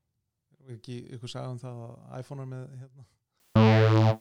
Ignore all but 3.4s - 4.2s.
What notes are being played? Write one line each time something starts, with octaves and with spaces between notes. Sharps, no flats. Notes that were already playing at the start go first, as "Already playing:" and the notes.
A2